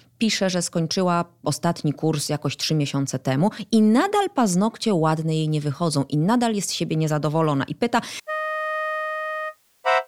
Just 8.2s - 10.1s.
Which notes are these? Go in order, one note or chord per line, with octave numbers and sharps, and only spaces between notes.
D#5
C5 E5 F#5 A#5 B5 D6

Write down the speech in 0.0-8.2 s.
pisze, że skończyła ostatni kurs jakoś trzy miesiące temu i nadal paznokcie ładne jej nie wychodzą i nadal jest z siebie niezadowolona i pyta,